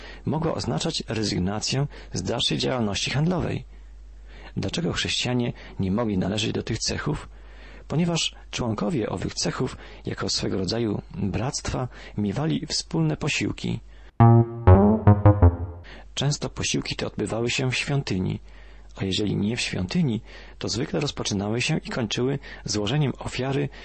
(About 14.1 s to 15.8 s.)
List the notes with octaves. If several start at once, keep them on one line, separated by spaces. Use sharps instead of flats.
A#2
F#2
G2
G#2
A2
G#2
G#2
F2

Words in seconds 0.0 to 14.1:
mogła oznaczać rezygnację z dalszej działalności handlowej. Dlaczego chrześcijanie nie mogli należeć do tych cechów? Ponieważ członkowie owych cechów, jako swego rodzaju bractwa, miewali wspólne posiłki.